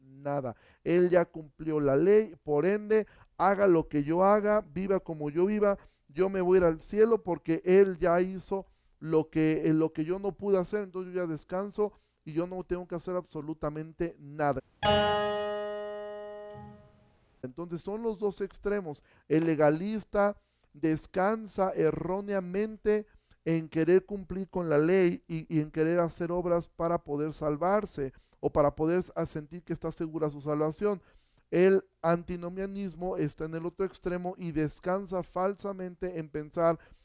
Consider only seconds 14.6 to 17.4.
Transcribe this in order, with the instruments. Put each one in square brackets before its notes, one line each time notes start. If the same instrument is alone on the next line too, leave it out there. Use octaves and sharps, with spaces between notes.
[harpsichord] G#3 G#5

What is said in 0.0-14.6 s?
nada. Él ya cumplió la ley, por ende, haga lo que yo haga, viva como yo viva, yo me voy a ir al cielo porque Él ya hizo lo que, lo que yo no pude hacer, entonces yo ya descanso y yo no tengo que hacer absolutamente nada.